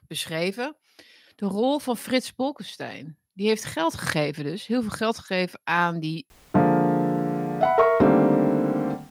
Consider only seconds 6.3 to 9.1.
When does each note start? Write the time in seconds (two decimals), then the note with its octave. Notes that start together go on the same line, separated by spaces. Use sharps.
6.54 D3 F3 G#3 A#3
7.61 E5 F#5 B5
7.78 A#4 E5 C#6
8.00 D3 D#3 G3 A3 A#3 C4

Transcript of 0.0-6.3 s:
beschreven de rol van Frits Bolkestein. Die heeft geld gegeven dus, heel veel geld gegeven aan die